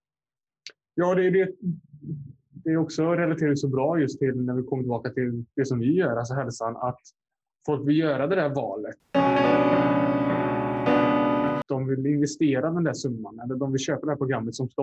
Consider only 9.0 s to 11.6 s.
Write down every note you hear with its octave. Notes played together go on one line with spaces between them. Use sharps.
C#2 B2 C#4
C#4
B3 D4
C#2 B2
C#2 B2
C#2 B2 B3 D4
D3